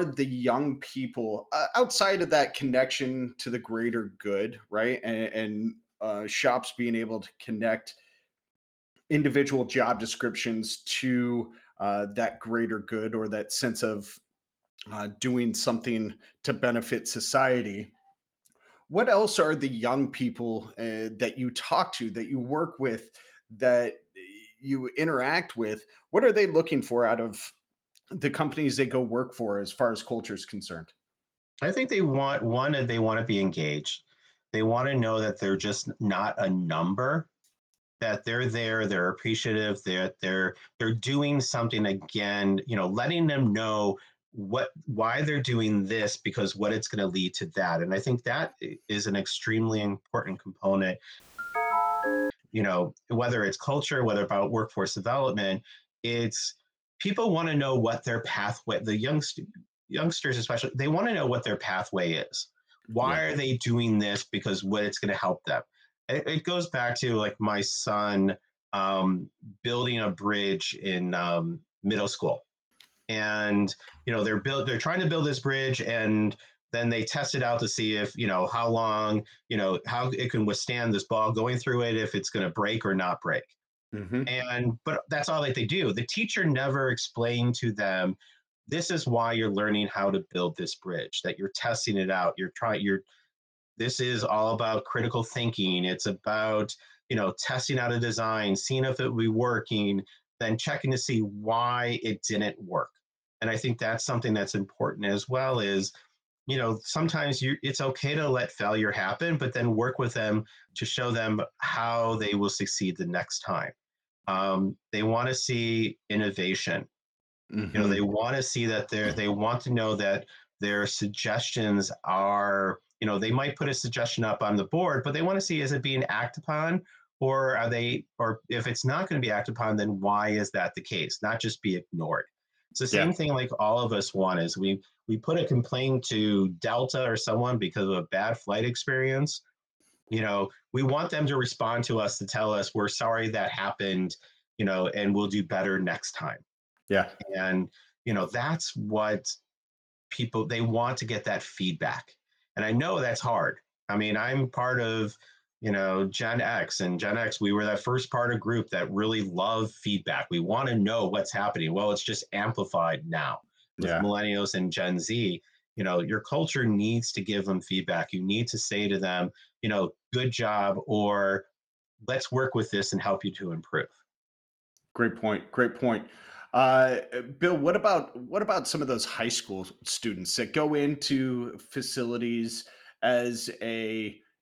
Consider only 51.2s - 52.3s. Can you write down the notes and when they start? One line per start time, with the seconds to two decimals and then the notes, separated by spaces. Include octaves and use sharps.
51.39 F6
51.54 A4 F5 A#5 D#6 G#6 C#7
51.70 F5 A5 B5 E6
52.03 D4 G#4 C5 G#6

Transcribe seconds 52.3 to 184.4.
you know whether it's culture whether about workforce development it's people want to know what their pathway the youngst- youngsters especially they want to know what their pathway is. Why yeah. are they doing this because what it's going to help them? It, it, goes back to like my son um, building a bridge in um, middle school and you know they're build they're trying to build this bridge and then they test it out to see if you know how long you know how it can withstand this ball going through it if it's going to break or not break. Mm-hmm. and but that's all that they do. The teacher never explained to them this is why you're learning how to build this bridge that you're testing it out. You're trying you're this is all about critical thinking. It's about you know testing out a design seeing if it will be working then checking to see why it didn't work. And i think that's something that's important as well is you know sometimes you it's okay to let failure happen but then work with them to show them how they will succeed the next time. Um, they want to see innovation. Mm-hmm. You know, they want to see that they're they want to know that their suggestions are, you know, they might put a suggestion up on the board, but they want to see is it being acted upon or are they or if it's not going to be acted upon then why is that the case? Not just be ignored. It's the same yeah. thing like all of us want is we we put a complaint to delta or someone because of a bad flight experience. You know we want them to respond to us to tell us we're sorry that happened you know and we'll do better next time. Yeah. And you know that's what people they want to get that feedback. And i know that's hard. I mean i'm part of you know, Gen X and Gen X, we were that first part of group that really love feedback. We want to know what's happening. Well, it's just amplified now with yeah. millennials and Gen Z. You know, your culture needs to give them feedback. You need to say to them, you know, good job, or let's work with this and help you to improve. Great point. Great point. Uh, Bill, what about what about some of those high school students that go into facilities as a